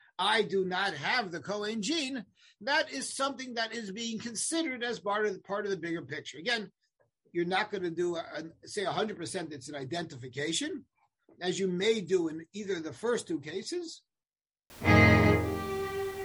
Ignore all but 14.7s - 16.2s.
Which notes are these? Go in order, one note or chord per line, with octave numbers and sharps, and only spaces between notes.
F2 A2 D#3 F3 G#4 D#5
G4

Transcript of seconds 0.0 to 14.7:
I do not have the Cohen gene, that is something that is being considered as part of the, part of the bigger picture. Again, you're not going to do a, say 100% it's an identification, as you may do in either the first two cases,